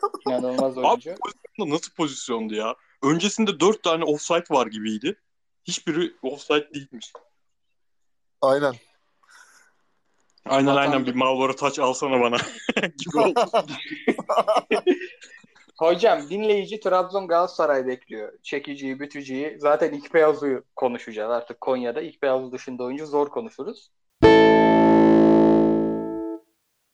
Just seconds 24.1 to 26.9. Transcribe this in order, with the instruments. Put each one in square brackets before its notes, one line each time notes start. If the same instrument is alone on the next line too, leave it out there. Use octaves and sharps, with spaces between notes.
[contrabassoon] A1 [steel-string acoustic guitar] E4 A4